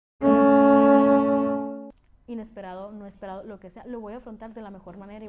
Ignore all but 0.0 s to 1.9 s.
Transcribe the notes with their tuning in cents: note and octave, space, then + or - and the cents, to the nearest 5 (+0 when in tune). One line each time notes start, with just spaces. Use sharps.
A3 +0 C#4 +10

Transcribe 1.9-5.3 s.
inesperado, no esperado, lo que sea, lo voy a afrontar de la mejor manera y